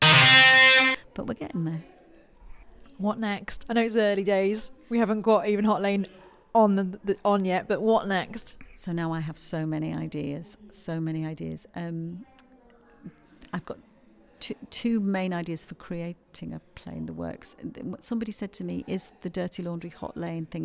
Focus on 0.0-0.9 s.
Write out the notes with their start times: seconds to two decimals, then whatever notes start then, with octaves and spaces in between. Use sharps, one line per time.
0.03 D#3
0.12 C3
0.21 C4